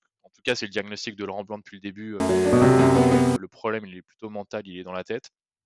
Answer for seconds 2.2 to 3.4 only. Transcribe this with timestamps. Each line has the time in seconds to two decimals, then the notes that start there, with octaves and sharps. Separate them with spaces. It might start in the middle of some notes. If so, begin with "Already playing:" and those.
Already playing: F#2 A3
2.29 F#3
2.45 D4
2.53 B2
2.62 C3 F#3
2.79 F#2
2.95 B3
3.12 B3